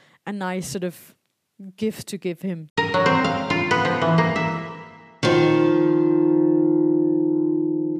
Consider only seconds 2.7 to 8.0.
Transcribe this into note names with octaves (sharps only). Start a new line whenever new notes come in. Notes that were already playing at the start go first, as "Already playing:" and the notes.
A#4
F#3
C4
F5
F4
B3
F3
E3
A#3
E5
D#3 F3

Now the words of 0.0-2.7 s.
a nice sort of gift to give him.